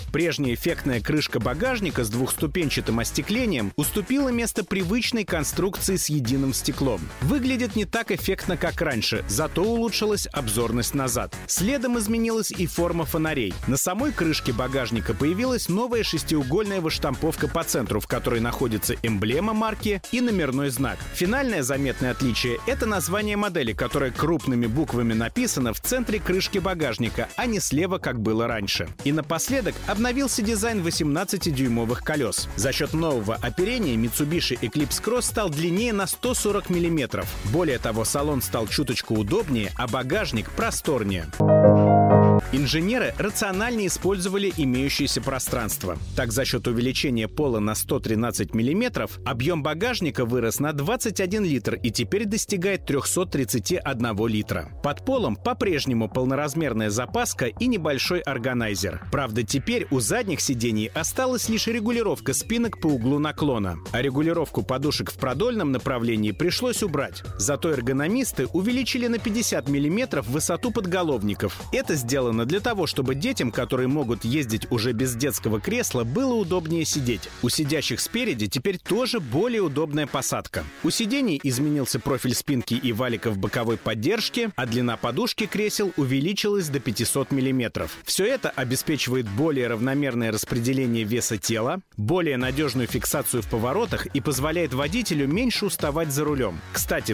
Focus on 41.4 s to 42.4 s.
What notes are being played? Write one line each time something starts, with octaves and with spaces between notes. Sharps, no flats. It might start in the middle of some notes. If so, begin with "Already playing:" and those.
Already playing: G#2 D#3
D#5
G#2 D#3 C5
F5
G#2 D#3 D#5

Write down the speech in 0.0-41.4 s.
Прежняя эффектная крышка багажника с двухступенчатым остеклением уступила место привычной конструкции с единым стеклом. Выглядит не так эффектно, как раньше, зато улучшилась обзорность назад. Следом изменилась и форма фонарей. На самой крышке багажника появилась новая шестиугольная выштамповка по центру, в которой находится эмблема марки и номерной знак. Финальное заметное отличие— это название модели, которое крупными буквами написано в центре крышки багажника, а не слева, как было раньше. И напоследок обновился дизайн 18-дюймовых колес. За счет нового оперения Mitsubishi Eclipse Cross стал длиннее на 140 мм. Более того, салон стал чуточку удобнее, а багажник просторнее.